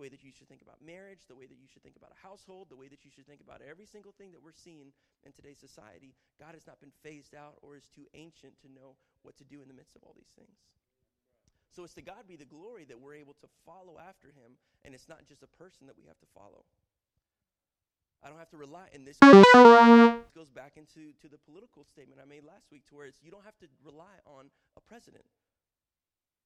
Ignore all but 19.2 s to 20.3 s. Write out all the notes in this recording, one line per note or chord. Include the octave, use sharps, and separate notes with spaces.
C#4
G3
B4
B3
A#3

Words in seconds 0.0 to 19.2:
way that you should think about marriage, the way that you should think about a household, the way that you should think about every single thing that we're seeing in today's society. God has not been phased out or is too ancient to know what to do in the midst of all these things. So it's to God be the glory that we're able to follow after him, and it's not just a person that we have to follow. I don't have to rely, and this